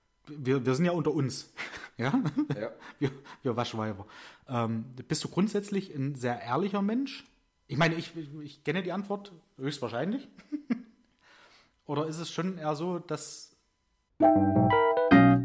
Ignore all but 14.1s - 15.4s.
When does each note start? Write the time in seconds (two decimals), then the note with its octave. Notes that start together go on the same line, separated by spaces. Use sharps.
14.20 D#4 E5 G5
14.36 G2
14.55 B1 G#2
14.70 A#4 B5
14.97 B4
15.11 B1 C#4 F5 D#6 G6 A#6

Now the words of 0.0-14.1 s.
wir, wir sind ja unter uns. Ja? Ja. Wir, wir Waschweiber. Ähm, bist du grundsätzlich ein sehr ehrlicher Mensch? Ich meine, ich, ich kenne die Antwort höchstwahrscheinlich. Oder ist es schon eher so, dass